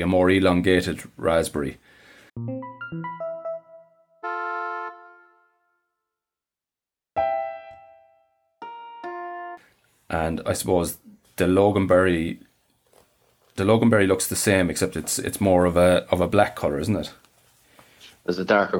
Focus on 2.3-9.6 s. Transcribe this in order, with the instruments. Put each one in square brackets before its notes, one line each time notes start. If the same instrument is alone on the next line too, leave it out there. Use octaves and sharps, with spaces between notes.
[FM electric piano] A#2
C4
B5
F6
E3
B5
E5
E5
[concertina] F4 A4
[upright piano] E5 G5
[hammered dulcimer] A#4
F4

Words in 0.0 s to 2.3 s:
a more elongated raspberry,